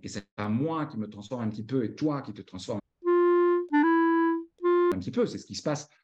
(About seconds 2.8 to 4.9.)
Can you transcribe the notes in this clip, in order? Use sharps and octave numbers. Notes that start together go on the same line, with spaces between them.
F4
D4
E4
F4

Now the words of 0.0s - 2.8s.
Et c'est pas moi qui me transforme un petit peu et toi qui te transforme